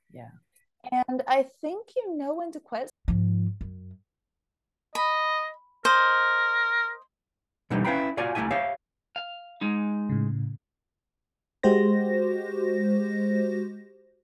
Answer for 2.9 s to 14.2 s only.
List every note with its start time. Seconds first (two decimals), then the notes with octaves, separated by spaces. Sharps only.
3.08 G#2 F3
3.61 F#2
4.95 D#5 B5
5.85 A#4 C5 D#5
7.70 B2 D3 E3 G3 D#4
7.84 C#4 E4 B4 F5 G5 B5
8.17 F4 F#4 D5 F5 G#5
8.35 C2 A3 C#4 E4 G4 G#5
8.51 G4 C#5 E5 F5
9.16 F5
9.61 G#3 D#4
10.09 A2 C#3
11.63 G#3 F#4 G4 C5 A#6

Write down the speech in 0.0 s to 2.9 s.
Yeah. And i think you know when to quit.